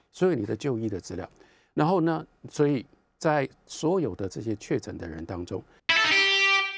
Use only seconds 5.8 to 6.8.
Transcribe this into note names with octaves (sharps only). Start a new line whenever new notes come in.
E4
A4
D#4
G4